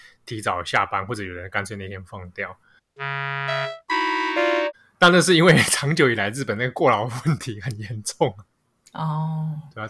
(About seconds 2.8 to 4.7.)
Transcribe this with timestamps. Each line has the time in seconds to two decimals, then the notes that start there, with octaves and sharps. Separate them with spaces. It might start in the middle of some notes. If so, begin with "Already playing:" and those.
2.98 C#3
3.48 E5
3.90 D#4 E4 F#4 B5
4.36 F4 D5